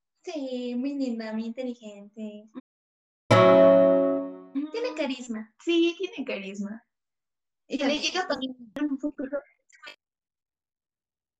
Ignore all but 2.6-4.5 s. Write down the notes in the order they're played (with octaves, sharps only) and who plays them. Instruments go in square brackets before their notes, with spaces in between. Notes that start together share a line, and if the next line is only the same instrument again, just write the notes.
[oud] F#3 C#4 E4